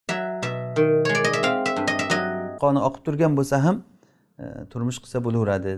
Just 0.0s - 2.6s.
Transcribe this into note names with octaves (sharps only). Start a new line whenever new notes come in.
F#3 E5
B2 E5
D#3
G#3 C#5
D5
D#5
E5
C4 F5
E5
G2
D#5
E5
F#3 D#5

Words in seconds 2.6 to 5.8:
qoni oqib turgan bo'lsa ham e, turmush qilsa bo'laveradi